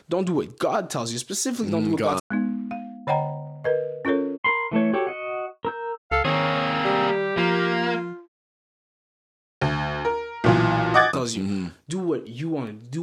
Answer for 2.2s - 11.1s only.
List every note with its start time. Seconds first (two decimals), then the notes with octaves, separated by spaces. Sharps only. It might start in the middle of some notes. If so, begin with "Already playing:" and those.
2.30 G#3 B3 D#4
2.71 F5
3.07 D3 C#5 D#5 F#5 G5 A#5
3.64 A#4 B4 D#5
4.05 C#4 F4 A4 A#4 C#5
4.44 A#4 B5 C6
4.71 E3 A3 A4 C#5
4.93 F#4 G4 A4 C#5
5.07 F#4 D#5 F#5
5.65 A#4 E6 G6
6.11 C#2 A4 F5
6.25 D#3 A#3 C4 G#4 C#5
6.85 G3
7.09 G4
7.37 F3 A#3 F4
9.61 D2
10.05 A#4
10.44 B1 A#2 E3
10.94 D#5 F#5 D6 F#6 G#6 A6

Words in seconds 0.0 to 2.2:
Don't do what God tells you. Specifically, don't do what God, God.